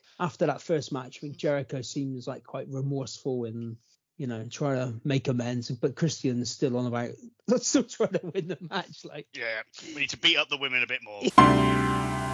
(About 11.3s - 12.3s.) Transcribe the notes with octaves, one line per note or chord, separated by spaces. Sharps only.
D2 C3 G3 D4 C6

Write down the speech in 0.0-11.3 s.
after that first match, I think Jericho seems like quite remorseful and you know trying to make amends, but Christian's still on about let's still trying to win the match, like. yeah we need to beat up the women a bit more.